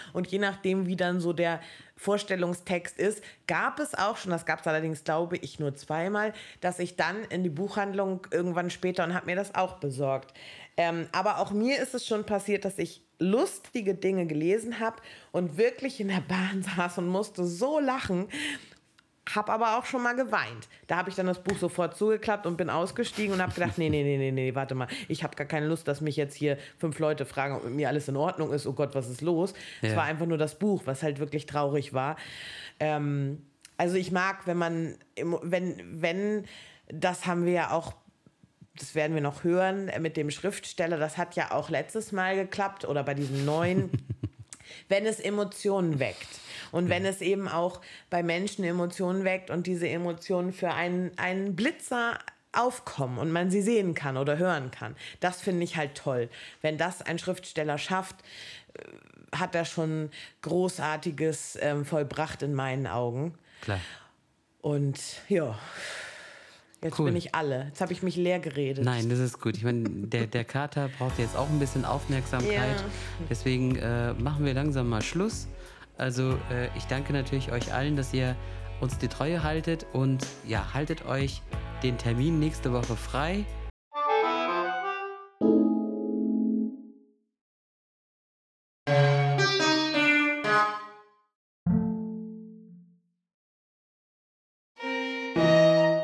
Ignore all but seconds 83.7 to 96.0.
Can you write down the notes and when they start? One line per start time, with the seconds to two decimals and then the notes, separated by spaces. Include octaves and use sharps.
83.95 D5 A5
84.08 A4 G5 G#5
84.23 B3 E4 E5
84.47 F3 C5
84.64 F#5
84.83 G4
85.41 A3 C4 C#4 D#4 E4 G#4
88.87 C#3
89.38 G4
89.60 D#4
89.94 D4
90.44 G#3
91.67 F3 A3
94.78 C4 A#4
95.36 E3 D#5 A#5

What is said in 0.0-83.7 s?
Und je nachdem, wie dann so der Vorstellungstext ist, gab es auch schon, das gab es allerdings, glaube ich, nur zweimal, dass ich dann in die Buchhandlung irgendwann später und habe mir das auch besorgt. Ähm, aber auch mir ist es schon passiert, dass ich lustige Dinge gelesen habe und wirklich in der Bahn saß und musste so lachen. Hab aber auch schon mal geweint. Da habe ich dann das Buch sofort zugeklappt und bin ausgestiegen und habe gedacht, nee, nee, nee, nee, nee, warte mal. Ich habe gar keine Lust, dass mich jetzt hier fünf Leute fragen, ob mit mir alles in Ordnung ist. Oh Gott, was ist los? Es Ja. war einfach nur das Buch, was halt wirklich traurig war. Ähm, also ich mag, wenn man, wenn, wenn, das haben wir ja auch das werden wir noch hören mit dem Schriftsteller. Das hat ja auch letztes Mal geklappt oder bei diesem neuen. wenn es Emotionen weckt und wenn es eben auch bei Menschen Emotionen weckt und diese Emotionen für einen, einen Blitzer aufkommen und man sie sehen kann oder hören kann. Das finde ich halt toll. Wenn das ein Schriftsteller schafft, äh, hat er schon Großartiges ähm, vollbracht in meinen Augen. Klar. Und ja, jetzt Cool. bin ich alle. Jetzt habe ich mich leer geredet. Nein, das ist gut. Ich meine, der, der Kater braucht jetzt auch ein bisschen Aufmerksamkeit. Ja. Deswegen äh, machen wir langsam mal Schluss. Also äh, ich danke natürlich euch allen, dass ihr uns die Treue haltet und ja, haltet euch den Termin nächste Woche frei,